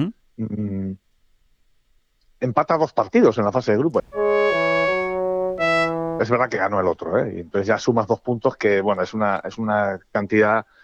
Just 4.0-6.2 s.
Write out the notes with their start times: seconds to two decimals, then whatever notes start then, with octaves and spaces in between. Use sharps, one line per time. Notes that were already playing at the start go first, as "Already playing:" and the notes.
4.14 G#3 C#5
4.51 E3
4.88 F#3
5.59 E3 E5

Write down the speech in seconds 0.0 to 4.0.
mm, empata dos partidos en la fase de grupo.